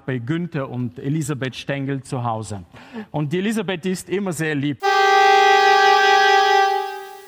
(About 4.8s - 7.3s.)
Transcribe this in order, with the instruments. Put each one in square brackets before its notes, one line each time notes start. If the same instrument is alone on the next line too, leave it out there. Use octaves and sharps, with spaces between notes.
[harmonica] G4 G#4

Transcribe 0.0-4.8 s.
bei Günther und Elisabeth Stengel zu Hause. Und die Elisabeth ist immer sehr lieb.